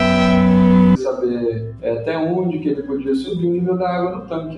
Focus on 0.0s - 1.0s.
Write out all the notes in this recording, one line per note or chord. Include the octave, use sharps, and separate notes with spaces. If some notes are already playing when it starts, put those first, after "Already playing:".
Already playing: F#2 F#3 B3 E5 G5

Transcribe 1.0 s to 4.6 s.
saber é, até onde que ele podia subir o nível da água no tanque.